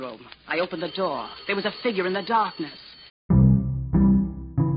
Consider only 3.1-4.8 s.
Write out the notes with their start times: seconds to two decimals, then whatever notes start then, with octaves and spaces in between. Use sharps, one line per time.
3.30 C2 C3 E3 G3
3.93 C2 C3 E3 G3
4.58 C#3 E3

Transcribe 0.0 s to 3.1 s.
room. I opened the door. There was a figure in the darkness.